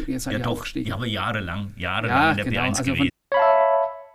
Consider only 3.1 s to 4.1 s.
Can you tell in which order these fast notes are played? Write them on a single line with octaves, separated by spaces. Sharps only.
C#5 B5 F5 A5 E5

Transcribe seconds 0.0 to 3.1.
ihr seid ja, ja, doch, aufgestiegen. ja, aber jahrelang, jahrelang Ja, in der genau. B1 Also gewesen.